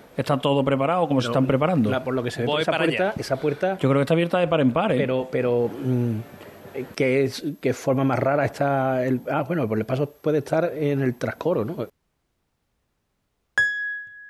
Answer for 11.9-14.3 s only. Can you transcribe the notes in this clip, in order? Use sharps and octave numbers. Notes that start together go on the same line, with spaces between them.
G#6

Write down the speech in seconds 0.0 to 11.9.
está todo preparado, cómo se están preparando. La- por lo que se ve por esa puerta, allá. esa puerta, Yo creo que está abierta de par en par, ¿eh? pero, pero mm, ¿qué, es, qué forma más rara está el. Ah, bueno, pues el paso puede estar en el trascoro, ¿no?